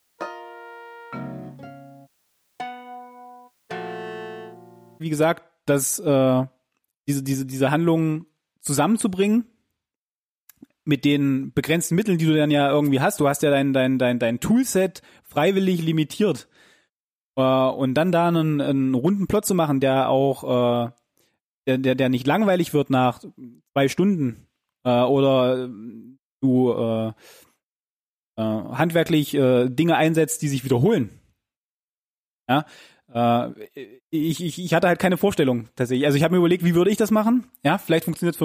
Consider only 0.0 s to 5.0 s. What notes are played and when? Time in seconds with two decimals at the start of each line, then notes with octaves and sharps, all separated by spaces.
0.21 F4 A#4 D#5 A#5
1.13 D2 C#3 F#3 B3 D#4
1.59 C#4 F5
2.60 B3 F#5
3.71 A#2 F3 A3 F#4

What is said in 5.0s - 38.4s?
wie gesagt, dass äh, diese, diese, diese Handlung zusammenzubringen mit den begrenzten Mitteln, die du dann ja irgendwie hast. Du hast ja dein, dein, dein, dein Toolset freiwillig limitiert. Äh, und dann da einen, einen runden Plot zu machen, der auch, äh, der, der, nicht langweilig wird nach zwei Stunden äh, oder du äh, äh, handwerklich äh, Dinge einsetzt, die sich wiederholen. Ja, äh, ich, ich, ich hatte halt keine Vorstellung tatsächlich. Also ich habe mir überlegt, wie würde ich das machen? Ja, vielleicht funktioniert es für